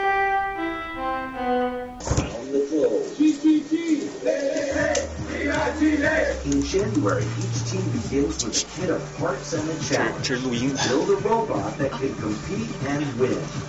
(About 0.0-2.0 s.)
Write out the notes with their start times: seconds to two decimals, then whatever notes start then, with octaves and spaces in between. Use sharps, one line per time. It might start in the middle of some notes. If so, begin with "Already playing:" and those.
Already playing: G4
0.57 E4
0.96 C4
1.35 B3